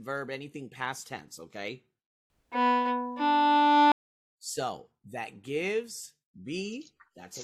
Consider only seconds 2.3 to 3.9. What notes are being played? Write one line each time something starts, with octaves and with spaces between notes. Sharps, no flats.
B3
D4